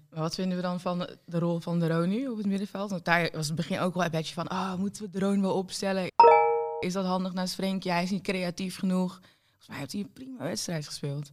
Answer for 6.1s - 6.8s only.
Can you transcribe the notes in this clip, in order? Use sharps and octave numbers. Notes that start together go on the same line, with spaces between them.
A#4 D#5 G#5 A#5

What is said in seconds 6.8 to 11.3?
Is dat handig naast Frenkie? Hij is niet creatief genoeg. Volgens mij heeft hij een prima wedstrijd gespeeld.